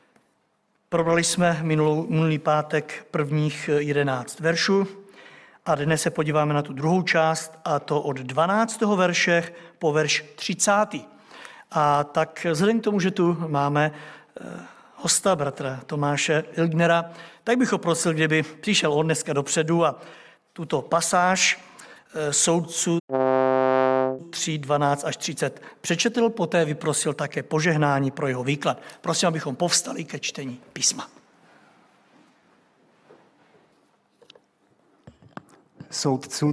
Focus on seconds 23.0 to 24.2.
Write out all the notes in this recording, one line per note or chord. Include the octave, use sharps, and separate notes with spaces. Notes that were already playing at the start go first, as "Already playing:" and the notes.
C3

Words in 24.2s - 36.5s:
3, 12 až 30 přečetl, poté vyprosil také požehnání pro jeho výklad. Prosím, abychom povstali ke čtení písma. Soudců